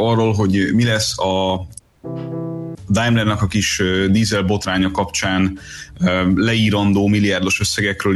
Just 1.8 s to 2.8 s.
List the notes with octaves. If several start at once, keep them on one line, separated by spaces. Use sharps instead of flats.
C3 E3
E3